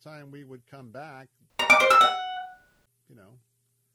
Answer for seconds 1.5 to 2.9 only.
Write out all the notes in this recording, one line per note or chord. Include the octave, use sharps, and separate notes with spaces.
A#5
D6
C5
E6
F#5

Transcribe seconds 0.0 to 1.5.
time we would come back,